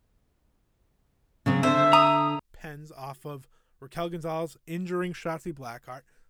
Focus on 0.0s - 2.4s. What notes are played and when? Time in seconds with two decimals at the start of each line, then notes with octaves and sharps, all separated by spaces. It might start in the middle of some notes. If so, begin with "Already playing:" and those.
1.46 C#3 F#3 C4
1.63 D3 C5 E5
1.93 A#5 D#6